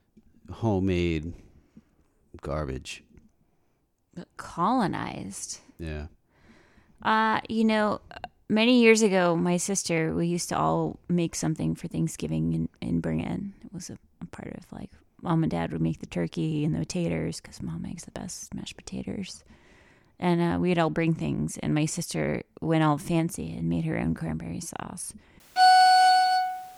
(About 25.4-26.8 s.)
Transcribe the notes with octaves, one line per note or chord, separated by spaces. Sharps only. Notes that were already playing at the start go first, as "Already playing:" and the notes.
F#5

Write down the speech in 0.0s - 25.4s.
homemade garbage? Colonized. Yeah. Uh, you know, many years ago, my sister, we used to all make something for Thanksgiving and, and bring in. It was a, a part of like mom and dad would make the turkey and the potatoes because mom makes the best mashed potatoes. And uh, we'd all bring things, and my sister went all fancy and made her own cranberry sauce.